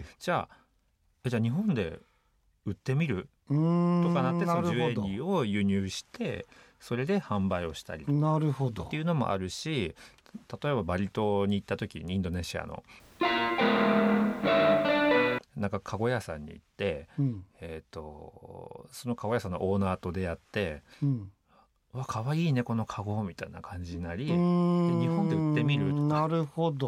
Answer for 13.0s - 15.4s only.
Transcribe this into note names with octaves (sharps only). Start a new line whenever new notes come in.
F4 F5 A#5
G#3 A3 B3 A#4 C5 G5
G2 D#3 C#4 C#5 E5
D4 D5
B2 B4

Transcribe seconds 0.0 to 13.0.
はい、じゃあ、えじゃあ日本で売ってみる？とかなって、そのジュエリーを輸入して、それで販売をしたりなるほど。っていうのもあるし、例えばバリ島に行った時にインドネシアの、